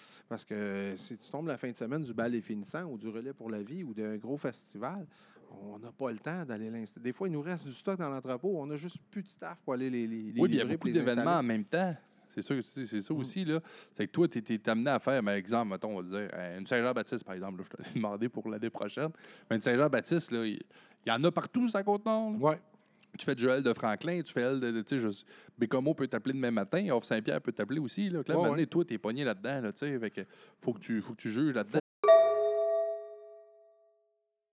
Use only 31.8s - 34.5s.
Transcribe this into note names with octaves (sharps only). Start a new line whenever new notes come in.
G#4 E5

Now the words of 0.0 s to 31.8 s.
Parce que si tu tombes la fin de semaine du bal et finissant ou du relais pour la vie ou d'un gros festival, on n'a pas le temps d'aller l'installer. Des fois, il nous reste du stock dans l'entrepôt, on n'a juste plus de staff pour aller les, les, les Oui, puis il y a livrer beaucoup d'événements en même temps. C'est ça, c'est ça Mm. aussi, là. C'est que toi, tu es, amené à faire, par exemple, mettons, on va dire, euh, une Saint-Jean-Baptiste, par exemple, là, je t'avais demandé pour l'année prochaine. Mais une Saint-Jean-Baptiste, là, il il y en a partout sur la Côte-Nord. là. Ouais. Tu fais Joël de Franklin, tu fais elle de, de- tu sais, Bécomo peut t'appeler demain matin, Off Saint-Pierre peut t'appeler aussi. Là, que là, Ouais, ouais. toi, t'es pogné là-dedans, là, tu sais. Faut que tu, faut que tu juges là-dedans.